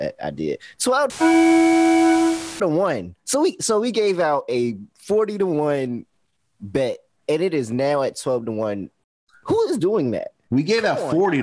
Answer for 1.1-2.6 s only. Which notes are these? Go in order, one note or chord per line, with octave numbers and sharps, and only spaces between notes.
E4 F#5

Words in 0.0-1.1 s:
that I did. Twelve